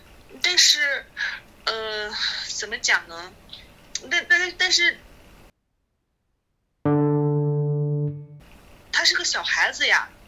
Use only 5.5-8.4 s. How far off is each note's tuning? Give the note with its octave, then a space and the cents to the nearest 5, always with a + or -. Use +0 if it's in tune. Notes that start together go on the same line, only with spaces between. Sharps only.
D3 +0 D4 +0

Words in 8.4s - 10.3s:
他是个小孩子呀，